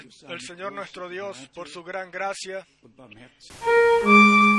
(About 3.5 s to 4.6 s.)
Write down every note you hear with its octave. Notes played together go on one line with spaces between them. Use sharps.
A#4
G#3 D6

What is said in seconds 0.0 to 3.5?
el Señor nuestro Dios por su gran gracia